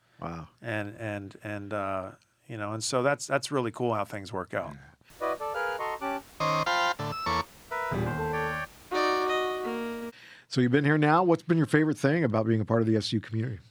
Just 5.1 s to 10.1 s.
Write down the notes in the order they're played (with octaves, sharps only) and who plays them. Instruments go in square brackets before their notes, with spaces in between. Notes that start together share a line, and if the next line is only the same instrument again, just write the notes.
[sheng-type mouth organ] E4 F#4 B4 D5 D#5
A4 D5
G#4 A#4 B4 F5 F6 F#6
F#4 A4 D#5 A#5 C6 C#6
C#4 G4 A5 D6 F#6
[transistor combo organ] D#3 C#4 C5 D#5 D6
F4 C5 F5 G5 A5 B5
A2 D3
E6
E2 A#3 A4 C#5 C#6 D6
[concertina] A#4 B4 E5
[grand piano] E1 G3 [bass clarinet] A#2
[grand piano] D#2 [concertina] C5
[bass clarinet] A4
[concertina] C#5 D5 G5
[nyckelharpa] D#4 D5 [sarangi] F#4
[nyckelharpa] D#5
A#3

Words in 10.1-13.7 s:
So you've been here now. What's been your favorite thing about being a part of the SU community?